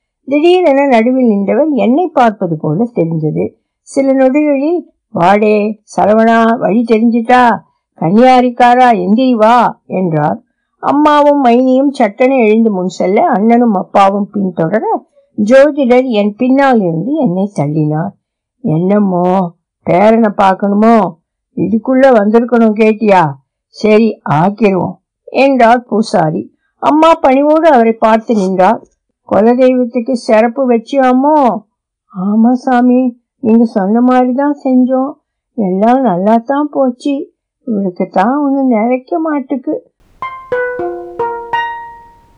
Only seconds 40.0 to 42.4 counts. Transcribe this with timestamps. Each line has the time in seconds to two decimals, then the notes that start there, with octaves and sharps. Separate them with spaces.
40.22 C6
40.52 B4
40.79 F4
41.19 A#4
41.53 A#5